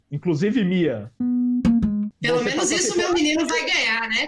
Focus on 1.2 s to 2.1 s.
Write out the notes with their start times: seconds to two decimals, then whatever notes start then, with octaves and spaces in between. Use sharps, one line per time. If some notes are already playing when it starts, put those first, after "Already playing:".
Already playing: B3
1.65 A#3
1.82 G#3